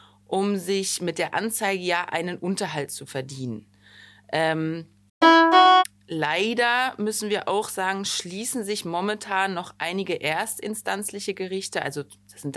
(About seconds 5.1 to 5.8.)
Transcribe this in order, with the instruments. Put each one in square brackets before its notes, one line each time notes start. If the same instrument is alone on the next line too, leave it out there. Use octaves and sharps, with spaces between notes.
[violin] E4
F#4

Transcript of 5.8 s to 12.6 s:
leider müssen wir auch sagen, schließen sich momentan noch einige erstinstanzliche Gerichte, also das sind